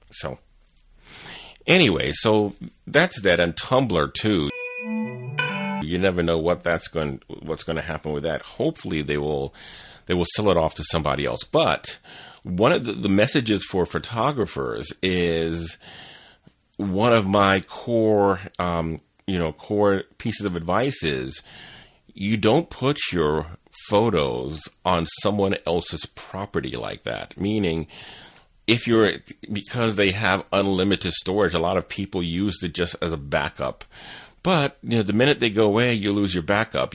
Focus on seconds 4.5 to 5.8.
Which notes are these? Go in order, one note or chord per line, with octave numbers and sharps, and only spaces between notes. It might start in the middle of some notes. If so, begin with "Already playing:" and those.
Already playing: B4
A3
B2
D3
B4
G3 A4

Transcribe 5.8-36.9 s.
You never know what that's going, what's going to happen with that. Hopefully, they will, they will sell it off to somebody else. But one of the, the messages for photographers is one of my core, um, you know, core pieces of advice is you don't put your photos on someone else's property like that. Meaning, if you're because they have unlimited storage, a lot of people use it just as a backup. But you know, the minute they go away, you lose your backup.